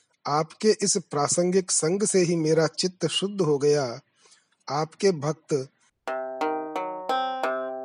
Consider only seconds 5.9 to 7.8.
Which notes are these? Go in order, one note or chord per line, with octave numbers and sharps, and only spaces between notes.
C3
D#3
F#3
C4
C3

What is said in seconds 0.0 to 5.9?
आपके इस प्रासंगिक संग से ही मेरा चित्त शुद्ध हो गया। आपके भक्त